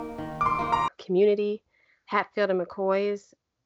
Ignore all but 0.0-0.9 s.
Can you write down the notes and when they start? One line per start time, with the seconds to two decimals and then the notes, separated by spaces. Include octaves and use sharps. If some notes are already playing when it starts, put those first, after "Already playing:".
Already playing: A#3 D#4
0.18 D#3
0.41 D6
0.46 C6
0.59 A#3 D#4
0.72 A#5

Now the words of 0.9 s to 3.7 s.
Community, Hatfield and McCoy's,